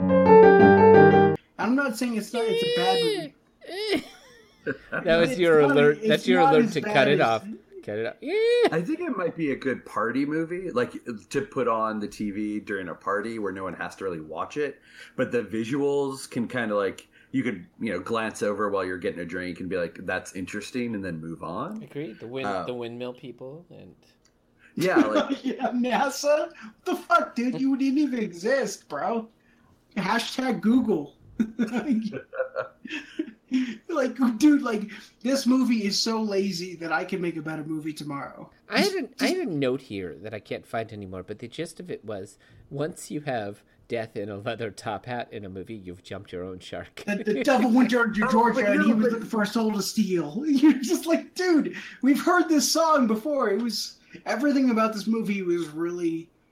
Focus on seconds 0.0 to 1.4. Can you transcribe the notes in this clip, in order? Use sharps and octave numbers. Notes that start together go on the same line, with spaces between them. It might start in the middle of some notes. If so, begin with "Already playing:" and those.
Already playing: F#2
C5
F#3 A4
G4
G2 G4
A4
D#3 G4
G4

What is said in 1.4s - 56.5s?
I'm not saying it's not. It's a bad movie. that was It's your not- alert. it's That's your alert to cut it as- off. Cut it off. Yeah. I think it might be a good party movie, like to put on the TV during a party where no one has to really watch it. But the visuals can kind of like you could you know glance over while you're getting a drink and be like, "That's interesting," and then move on. Agreed. The wind, Uh, the windmill people, and Yeah, like yeah, NASA. What the fuck, dude? You didn't even exist, bro. Hashtag Google. like, dude, like this movie is so lazy that I can make a better movie tomorrow. I had a, I had a note here that I can't find anymore. But the gist of it was, once you have death in a leather top hat in a movie, you've jumped your own shark. The, the devil went to Georgia, and he was looking for a soul to steal. You're just like, dude, we've heard this song before. It was everything about this movie was really